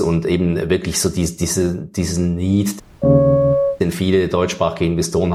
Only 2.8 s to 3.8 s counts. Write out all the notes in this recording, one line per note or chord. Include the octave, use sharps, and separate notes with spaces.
D#2 C#3 C#5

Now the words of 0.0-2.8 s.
und eben wirklich so diese, diese, diesen Need,